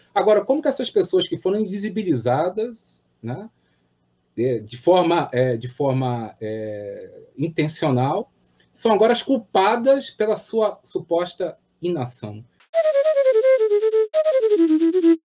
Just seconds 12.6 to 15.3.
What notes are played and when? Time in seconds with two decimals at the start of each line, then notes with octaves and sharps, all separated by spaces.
12.75 E5
12.83 D#5
12.93 C#5
13.04 D#5
13.15 C#5
13.24 C5
13.34 A4
13.42 C5
13.59 A4
13.69 G#4
13.81 A4
13.92 A4
14.14 D#5
14.25 D#5
14.33 C5
14.41 A4
14.50 G#4
14.57 E4
14.68 D#4
14.80 E4
14.93 F#4
15.02 E4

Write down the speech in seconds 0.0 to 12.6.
Agora, como que essas pessoas que foram invisibilizadas, né, é, de forma, é, de forma é, intencional, são agora as culpadas pela sua suposta inação,